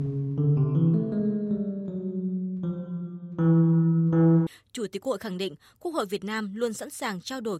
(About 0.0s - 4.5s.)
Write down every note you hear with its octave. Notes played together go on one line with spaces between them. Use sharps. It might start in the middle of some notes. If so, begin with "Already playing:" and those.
Already playing: C#3
D3
C3
E3
A3
G#3
G3
F#3
F3
E3
E3